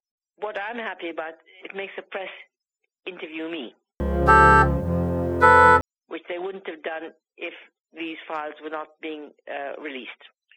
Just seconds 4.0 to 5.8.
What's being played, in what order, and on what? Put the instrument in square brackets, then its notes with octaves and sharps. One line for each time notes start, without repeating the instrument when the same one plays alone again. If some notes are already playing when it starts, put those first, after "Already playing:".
Already playing: [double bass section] C#2 C#3 F3
[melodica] G4 A4
[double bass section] F2 C3 F3
[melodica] A4 B4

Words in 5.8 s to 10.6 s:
which they wouldn't have done if these files were not being uh, released.